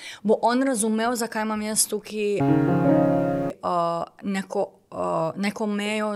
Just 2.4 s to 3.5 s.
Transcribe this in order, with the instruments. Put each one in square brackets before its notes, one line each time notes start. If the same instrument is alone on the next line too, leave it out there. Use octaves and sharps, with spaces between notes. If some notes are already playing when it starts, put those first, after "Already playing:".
Already playing: [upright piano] C#3
D#3
F3
C#4
D#4